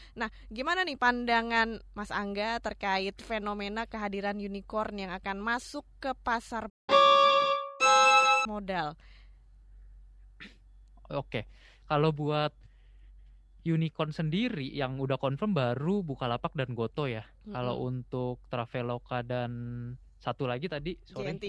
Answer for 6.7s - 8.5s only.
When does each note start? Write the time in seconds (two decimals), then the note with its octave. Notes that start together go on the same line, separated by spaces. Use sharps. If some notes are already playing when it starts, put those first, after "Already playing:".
6.89 C#5 D6
7.81 C5 G#5 E6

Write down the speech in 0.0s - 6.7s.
Nah, gimana nih pandangan Mas Angga terkait fenomena kehadiran unicorn yang akan masuk ke pasar